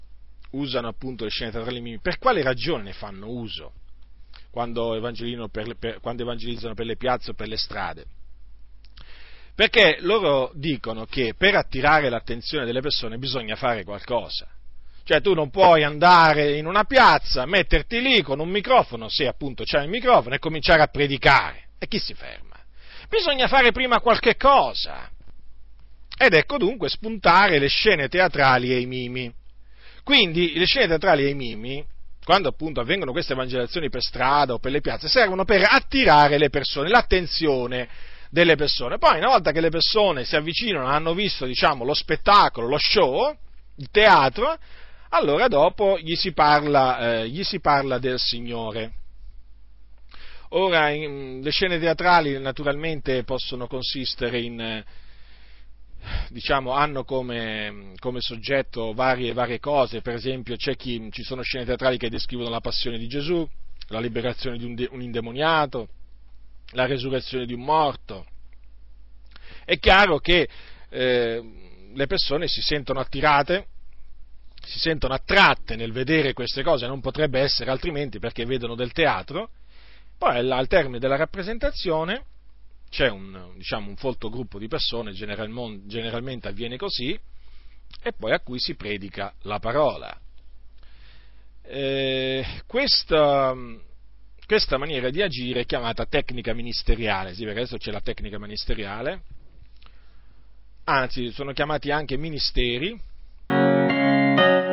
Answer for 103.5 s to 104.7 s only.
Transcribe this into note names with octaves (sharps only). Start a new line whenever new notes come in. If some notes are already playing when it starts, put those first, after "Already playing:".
Already playing: C#3 F#3 A#3 C#4 F#5
C#3 G#3 C#4 F5
F#3 C#4 D#5